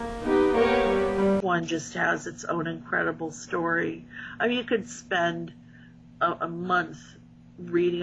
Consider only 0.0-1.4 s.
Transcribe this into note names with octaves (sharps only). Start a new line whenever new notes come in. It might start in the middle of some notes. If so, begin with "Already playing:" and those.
Already playing: A#3
B3 D#4 G4
A#3 B3 G4 A#4 C#5
G3 B3 G4
G3